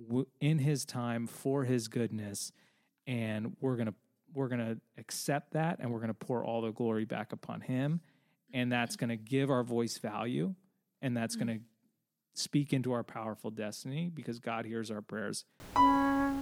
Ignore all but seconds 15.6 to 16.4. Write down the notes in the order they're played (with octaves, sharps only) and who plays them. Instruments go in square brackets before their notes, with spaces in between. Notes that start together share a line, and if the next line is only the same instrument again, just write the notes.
[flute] C#4 [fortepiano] B5